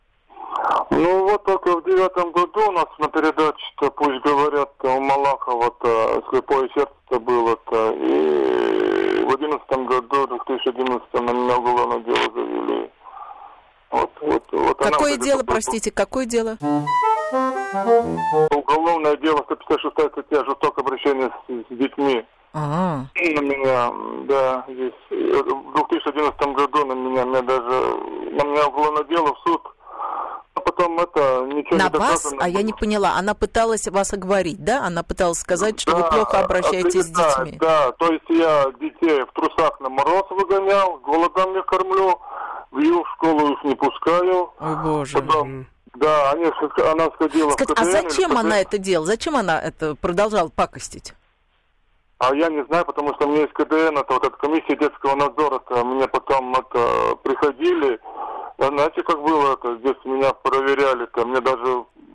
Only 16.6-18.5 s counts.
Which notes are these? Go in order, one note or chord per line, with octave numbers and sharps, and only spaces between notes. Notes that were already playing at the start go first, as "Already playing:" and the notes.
D3
B5
A4
D#5
C4
G4
G3
A#3
E2
A5
D#3